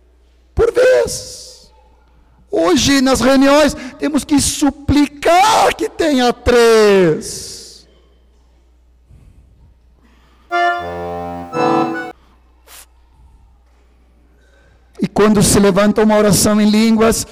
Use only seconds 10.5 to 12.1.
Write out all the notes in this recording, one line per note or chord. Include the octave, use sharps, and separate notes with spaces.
F4 D5 F5
F2
A2 D3 E3 B3 E6
F#5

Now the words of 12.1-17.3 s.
E quando se levanta uma oração em línguas,